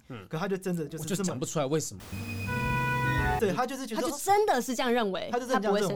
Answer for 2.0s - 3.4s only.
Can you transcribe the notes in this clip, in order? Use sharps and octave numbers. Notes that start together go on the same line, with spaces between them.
G2 A#3 D#7
C2 A#2 A3 B4
D#3
G#2 C3 G#3 A#6
F2 D3 F#4 G#4 A5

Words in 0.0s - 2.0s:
嗯，可他就真的就是这么讲不出来为什么？